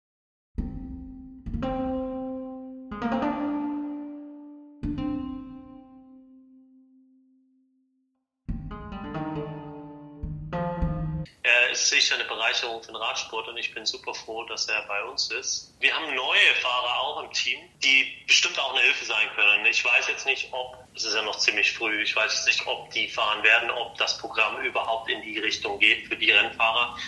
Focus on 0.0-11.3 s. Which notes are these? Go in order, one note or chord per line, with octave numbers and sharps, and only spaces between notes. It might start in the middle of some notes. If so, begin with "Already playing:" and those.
C4
C4
A#3
C4
G#3
A#3
C4
D4
D4
C4
C4
G#3
G3
D3
D#3
D3
D#3
F3
D#3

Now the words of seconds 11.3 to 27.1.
Er ist sicher eine Bereicherung für den Radsport und ich bin super froh, dass er bei uns ist. Wir haben neue Fahrer auch im Team, die bestimmt auch eine Hilfe sein können. Ich weiß jetzt nicht, ob, es ist ja noch ziemlich früh, ich weiß jetzt nicht, ob die fahren werden, ob das Programm überhaupt in die Richtung geht für die Rennfahrer.